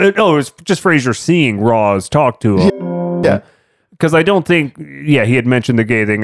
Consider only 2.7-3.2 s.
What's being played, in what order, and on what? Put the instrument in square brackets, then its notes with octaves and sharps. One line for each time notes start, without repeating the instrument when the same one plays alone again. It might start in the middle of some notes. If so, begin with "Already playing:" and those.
Already playing: [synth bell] C4 G4 D5
[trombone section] F3 [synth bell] C4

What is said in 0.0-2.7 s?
It, oh, it was just Frasier seeing Roz talk to him.